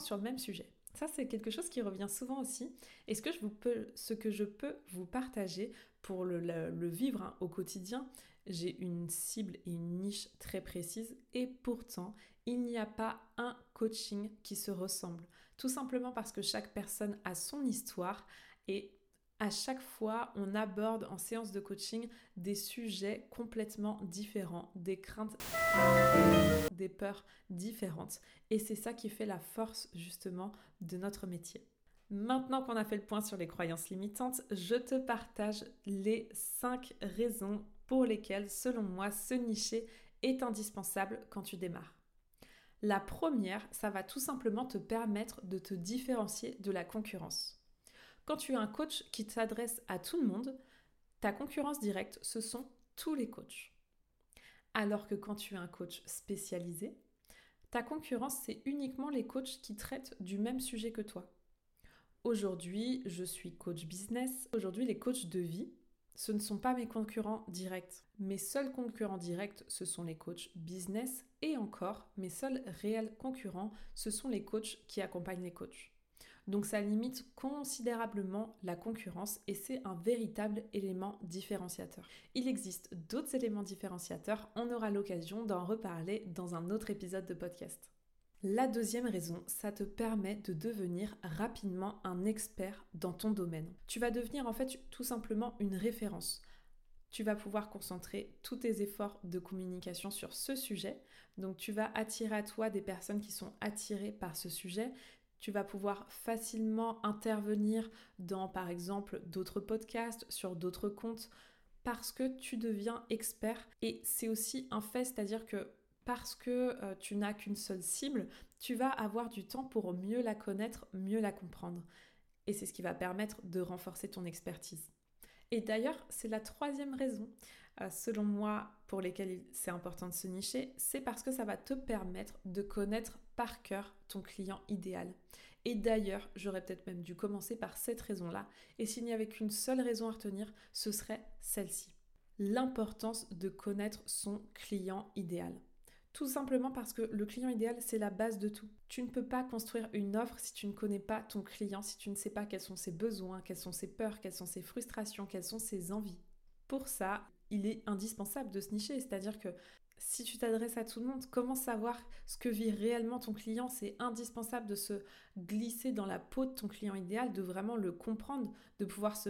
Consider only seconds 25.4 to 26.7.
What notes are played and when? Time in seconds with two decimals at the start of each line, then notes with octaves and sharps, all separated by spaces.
25.54 E5
25.73 C2 F4 C5 B5 E6
25.97 E6 A6 B6
26.12 E2 G2 D3 E3 F3 D4
26.32 D#5 D#7 G7
26.50 A#4